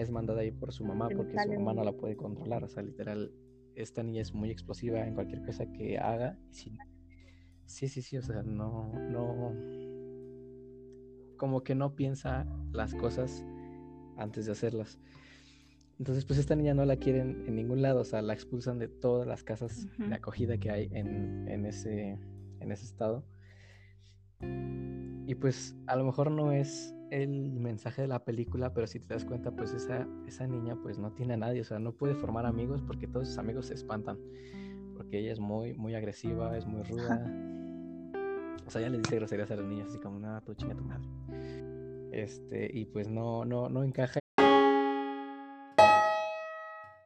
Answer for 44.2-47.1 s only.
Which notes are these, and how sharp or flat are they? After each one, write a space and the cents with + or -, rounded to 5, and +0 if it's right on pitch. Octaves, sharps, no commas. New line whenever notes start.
C#4 +0 G#4 -15
D#5 +45 G#5 +20